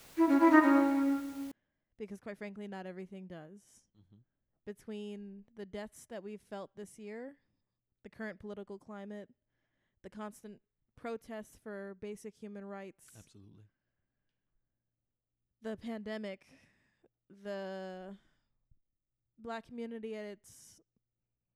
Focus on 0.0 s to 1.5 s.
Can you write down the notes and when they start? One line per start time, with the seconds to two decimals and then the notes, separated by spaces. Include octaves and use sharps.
0.18 E4
0.29 C#4
0.40 E4
0.51 D#4
0.63 C#4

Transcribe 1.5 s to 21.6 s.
because quite frankly, not everything does. Mm-hmm. between the deaths that we've felt this year, the current political climate, the constant protests for basic human rights, Absolutely. the pandemic, the black community at its